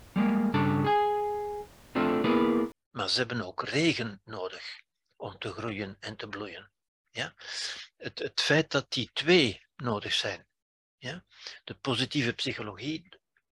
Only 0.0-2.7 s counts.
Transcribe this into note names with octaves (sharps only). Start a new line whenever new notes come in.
G3 G#3 A#3
G2 C#3 G3 D4 A4 A5
G#4 G#5
A3 C4 D4 F4 A4
A#3 B3 E4 G#4 A#4 B4